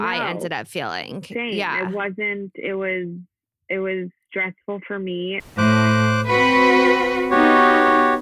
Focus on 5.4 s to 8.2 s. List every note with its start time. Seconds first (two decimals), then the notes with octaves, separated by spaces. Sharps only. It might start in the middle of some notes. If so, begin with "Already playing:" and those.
5.58 A2 C5 D6 F#6
6.29 C4 F#4 B4 B5
7.31 B3 D#4 F#4 G4 C#5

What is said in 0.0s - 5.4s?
I ended up feeling. Same. Yeah, it wasn't. It was. It was stressful for me.